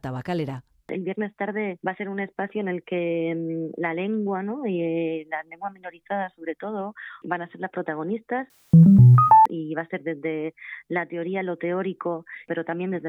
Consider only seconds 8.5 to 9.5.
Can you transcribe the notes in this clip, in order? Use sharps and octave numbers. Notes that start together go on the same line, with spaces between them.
E3
G3
B2
D#6
A5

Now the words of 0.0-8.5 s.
Tabacalera. El viernes tarde va a ser un espacio en el que mm, la lengua, ¿no? Y eh, las lenguas minorizadas sobre todo, van a ser las protagonistas